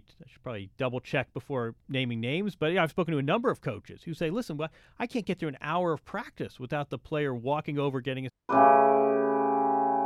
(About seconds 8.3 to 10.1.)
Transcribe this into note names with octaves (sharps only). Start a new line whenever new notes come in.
C#3 A3 G4 B4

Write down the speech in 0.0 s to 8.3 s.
To, I should probably double check before naming names. But yeah, I've spoken to a number of coaches who say, "Listen, well, I can't get through an hour of practice without the player walking over, getting a